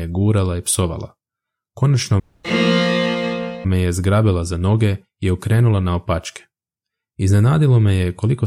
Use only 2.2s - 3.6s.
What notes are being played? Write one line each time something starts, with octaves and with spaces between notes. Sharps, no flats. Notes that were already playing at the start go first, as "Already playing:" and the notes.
F3 A#3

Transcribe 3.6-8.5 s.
me je zgrabila za noge i okrenula na opačke. Iznenadilo me je koliko